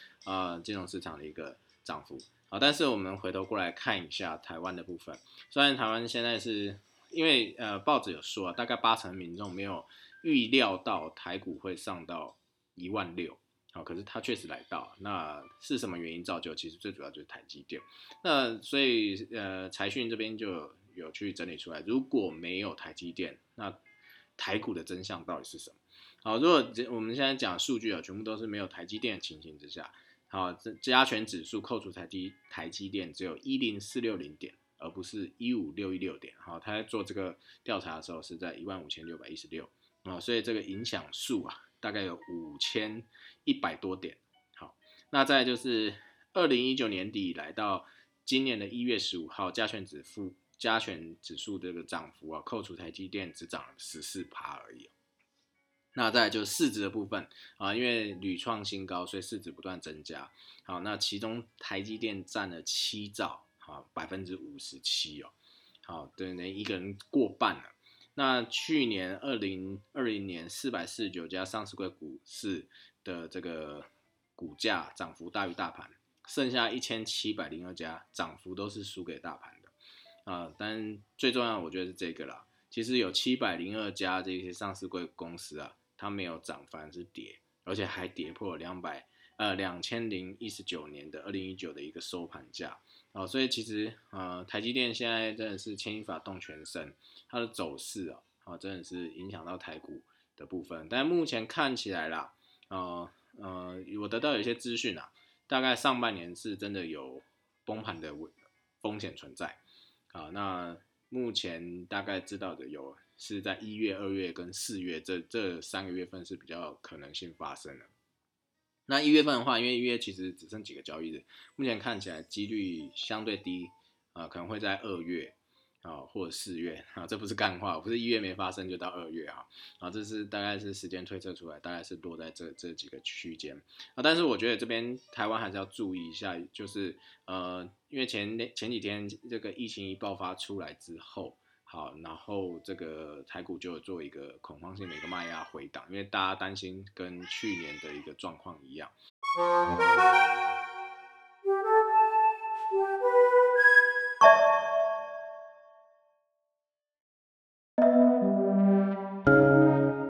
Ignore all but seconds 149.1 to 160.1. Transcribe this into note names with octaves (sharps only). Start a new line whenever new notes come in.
C#6
F3
F2
A#4
F#4
G5
G4
A4
A5
G4
B4
G#6
D5 E5 A5 C#6
B3 D#5 E5
G3
C#3 D#4 F6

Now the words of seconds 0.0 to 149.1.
呃金融市场的一个涨幅。啊，但是我们回头过来看一下台湾的部分，虽然台湾现在是因为呃报纸有说啊，大概八成民众没有预料到台股会上到一万六。好，可是它确实来到，那是什么原因造就？其实最主要就是台积电，那所以呃财讯这边就有去整理出来，如果没有台积电，那台股的真相到底是什么？好，如果我们现在讲数据啊，全部都是没有台积电的情形之下，好，这加权指数扣除台积台积电只有一零四六零点，而不是一五六一六点。好，他在做这个调查的时候是在一万五千六百一十六啊，所以这个影响数啊，大概有五千一百多点。好，那再就是二零一九年底来到今年的一月十五号，加权指数加权指数这个涨幅啊，扣除台积电只涨了十四趴而已。那再就市值的部分啊，因为屡创新高，所以市值不断增加。好，那其中台积电占了七兆，好百分之五十七哦，好，等于一个人过半了。那去年二零二零年四百四十九家上市柜股市的这个股价涨幅大于大盘，剩下一千七百零二家涨幅都是输给大盘啊。但最重要，我觉得是这个啦。其实有七百零二家这些上市贵公司啊。它没有涨，反而是跌，而且还跌破两百呃两千零一十九年的二零一九的一个收盘价啊，所以其实呃台积电现在真的是牵一发动全身，它的走势啊啊真的是影响到台股的部分，但目前看起来啦，呃呃我得到有一些资讯啊，大概上半年是真的有崩盘的危风险存在啊，那目前大概知道的有。是在一月、二月跟四月这这三个月份是比较可能性发生的。那一月份的话，因为一月其实只剩几个交易日，目前看起来几率相对低啊，可能会在二月啊，或者四月啊，这不是干话，不是一月没发生就到二月啊，啊，这是大概是时间推测出来，大概是落在这这几个区间啊。但是我觉得这边台湾还是要注意一下，就是呃，因为前前几天这个疫情一爆发出来之后。好，然后这个台股就做一个恐慌性的一个卖压回档，因为大家担心跟去年的一个状况一样，